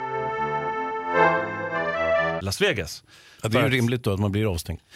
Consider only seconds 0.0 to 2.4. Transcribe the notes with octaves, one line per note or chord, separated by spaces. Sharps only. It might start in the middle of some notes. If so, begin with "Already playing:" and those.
Already playing: C3 A4
D2
D2
F2
F2
F2
E3 C5
G#2
E3
E2 D5
E2 E5
E2 D5